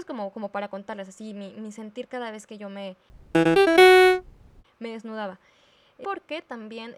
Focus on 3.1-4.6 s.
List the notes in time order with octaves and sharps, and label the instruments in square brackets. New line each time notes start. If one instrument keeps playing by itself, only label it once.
[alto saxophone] E3
E3
G4
E4
F#4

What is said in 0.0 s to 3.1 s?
es como, como para contarles así mi, mi sentir cada vez que yo me,